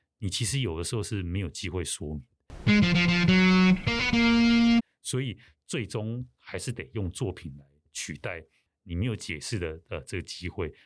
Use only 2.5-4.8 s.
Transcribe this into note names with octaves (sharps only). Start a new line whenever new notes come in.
G#3
F3
F3
F3
F#3
A#3
B3
A#3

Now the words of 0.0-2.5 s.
你其实有的时候是没有机会说明。